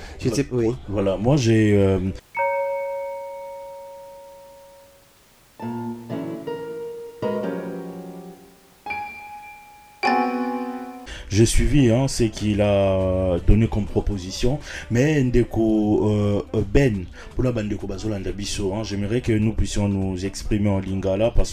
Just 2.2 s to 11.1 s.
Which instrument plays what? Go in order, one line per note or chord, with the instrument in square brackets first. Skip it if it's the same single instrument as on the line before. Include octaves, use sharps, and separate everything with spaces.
[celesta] C#5 A#5 C#7
[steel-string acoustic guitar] A#2 A5
D3 E3 F#3 C#4 E4
A#4
G#3 F#4 A#4 B4 D#5
F3 F#3 C#4 G4
[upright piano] G#5 D7
[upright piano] B3 C4 F#4 [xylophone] G5 G#5 A6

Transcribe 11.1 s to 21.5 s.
j'ai suivi hein, ce qu'il a donné comme proposition, mais Ndeko euh, Ben, pour la bande Bazolanda Bisso, hein, j'aimerais que nous puissions nous exprimer en lingala parce